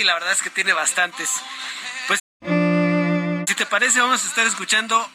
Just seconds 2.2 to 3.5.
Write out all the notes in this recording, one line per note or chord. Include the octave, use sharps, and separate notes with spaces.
F3 D4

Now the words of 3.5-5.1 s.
si te parece, vamos a estar escuchando